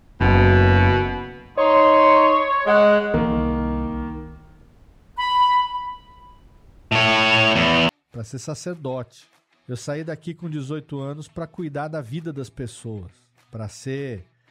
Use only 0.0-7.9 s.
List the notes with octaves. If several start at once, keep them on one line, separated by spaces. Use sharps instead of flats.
F#1 B2
D#4 C#5 C6
G#3 F#5
C2 D#3 A#3
B5
A2 C#5
E2